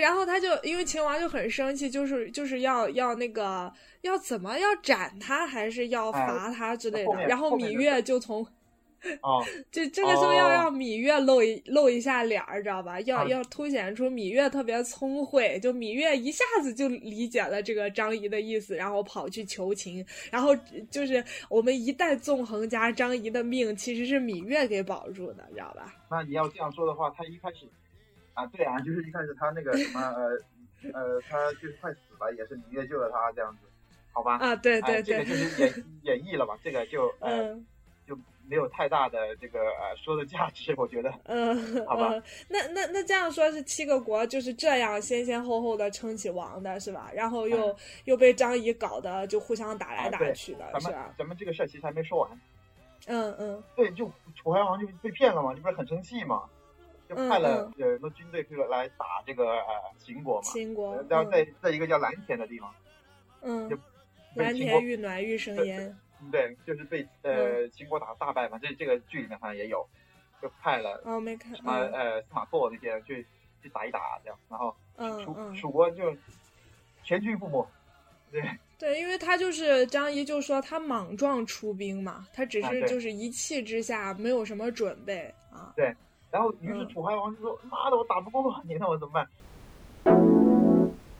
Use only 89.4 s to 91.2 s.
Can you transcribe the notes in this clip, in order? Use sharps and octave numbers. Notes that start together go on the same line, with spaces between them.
F3 A3 B3 C#4 E4 F#4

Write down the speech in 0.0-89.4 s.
然后他就因为秦王就很生气，就是就是要要那个要怎么要斩他，还是要罚他之类的。然后芈月就从。哦， 这这个时候要让芈月露一露一下脸儿，知道吧？要要凸显出芈月特别聪慧，就芈月一下子就理解了这个张仪的意思，然后跑去求情。然后就是我们一代纵横家张仪的命其实是芈月给保住的，知道吧？那你要这样说的话，他一开始啊，对啊，就是一开始他那个什么呃呃，他就是快死了，也是芈月救了他这样子，好吧？啊，对对对，这个就是演 演绎了吧？这个就嗯。没有太大的这个呃说的价值， 我觉得。嗯，好吧。那那那这样说，是七个国就是这样先先后后的称起王的是吧？然后又又被张仪搞得就互相打来打去的，是吧？咱们这个事儿其实还没说完。嗯嗯。对，就楚怀王就被骗了嘛，就不是很生气嘛，就派了呃那军队去来打这个呃秦国嘛。秦国。然后在在一个叫蓝田的地方。嗯。蓝田玉暖玉生烟。对，就是被呃秦国打大败嘛，这这个剧里面好像也有，就派了哦没看什么呃司马错那些去去打一打这样，然后楚楚国就全军覆没，对。对，因为他就是张仪就说他莽撞出兵嘛，他只是就是一气之下没有什么准备啊。对，然后于是楚怀王就说妈的我打不过你，那我怎么办？